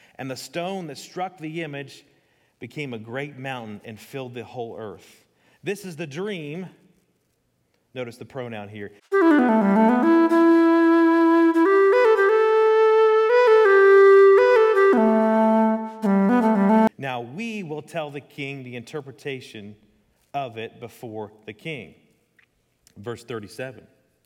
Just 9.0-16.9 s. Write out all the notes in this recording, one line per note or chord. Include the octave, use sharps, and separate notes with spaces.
G4
E4
D4
B3
A3
G3
A3
B3
E4
E4
E4
G4
B4
A4
G4
A4
B4
A4
G4
B4
A4
G4
B3
A3
A3
G3
B3
A3
G3
A3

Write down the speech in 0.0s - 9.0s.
And the stone that struck the image became a great mountain and filled the whole earth. This is the dream. Notice the pronoun here.